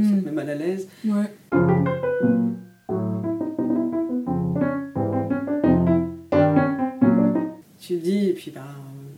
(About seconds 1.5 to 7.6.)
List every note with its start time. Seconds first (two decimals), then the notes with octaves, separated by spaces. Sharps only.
1.52 F#2 C#3 F3 F4
1.68 G4
1.86 C5
2.03 B4
2.20 A#2 F#3
2.89 A2 F#3 F#4
3.24 E4
3.41 D#4
3.58 B2 G3 D#4
3.70 D#4
3.75 E4
3.92 E4
4.09 B3
4.26 F2 C#3 F3 C4
4.56 D4
4.61 C#4
4.95 G#2 E3 G3 C4
5.12 C4
5.30 C#4
5.47 D4
5.64 F2 C3 F3 D#4
5.87 E4
6.32 G2 D#3 G3 D4
6.56 C#4
6.79 C4
7.01 A#2 F#3 C#4
7.18 D4
7.35 D#4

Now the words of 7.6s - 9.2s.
Tu le dis, et puis bah,